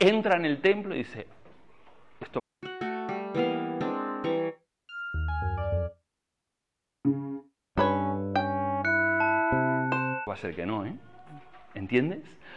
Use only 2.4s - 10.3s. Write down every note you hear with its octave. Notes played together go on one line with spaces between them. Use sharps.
F#4 F#5
A3 F#4
G3
E3 A#3 B3 F5
G#3 C4 D4
E3 G3 A#5 C#6
F6
D#2
G#5
F#2
D5
F2
C#3
G2 C#4 A4 B4 C#5
C#4 G5
E4 F#6 C#7
A5
C3
C5 E7